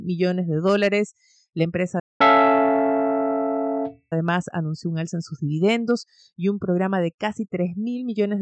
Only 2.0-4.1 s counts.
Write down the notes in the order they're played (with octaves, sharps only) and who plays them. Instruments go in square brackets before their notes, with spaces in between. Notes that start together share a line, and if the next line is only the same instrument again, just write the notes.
[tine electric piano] C#4 A4 E5 F5